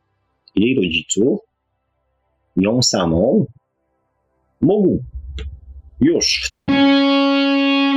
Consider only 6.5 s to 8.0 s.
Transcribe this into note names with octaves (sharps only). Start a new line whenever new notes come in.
C#4